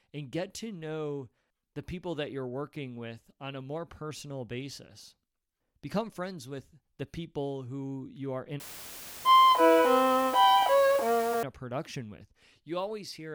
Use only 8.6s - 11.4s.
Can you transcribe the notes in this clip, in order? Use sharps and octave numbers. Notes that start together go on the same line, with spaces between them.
C6
E4 B4
C4
G5 B5
C#5
A#3